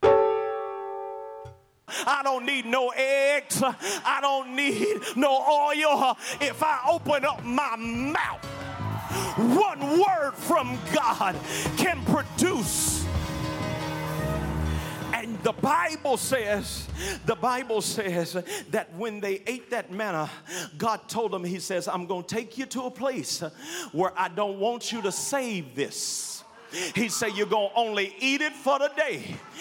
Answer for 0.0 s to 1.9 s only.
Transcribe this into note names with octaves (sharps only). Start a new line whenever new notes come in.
G4 A4 C#5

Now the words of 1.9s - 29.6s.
I don't need no eggs. I don't need no oil. If I open up my mouth, one word from God can produce the Bible says, the Bible says that when they ate that manna, God told them, He says, I'm going to take you to a place where I don't want you to save this. He said, You're going to only eat it for the day,